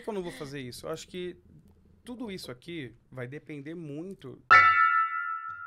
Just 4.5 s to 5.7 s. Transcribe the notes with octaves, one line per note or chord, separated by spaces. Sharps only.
E6 F6 A6 B6 C#7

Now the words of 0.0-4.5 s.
que eu não vou fazer isso? Eu acho que tudo isso aqui vai depender muito